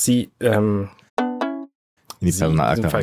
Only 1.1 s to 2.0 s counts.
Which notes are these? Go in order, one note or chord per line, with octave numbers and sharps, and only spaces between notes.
B3 D4
C#4 E4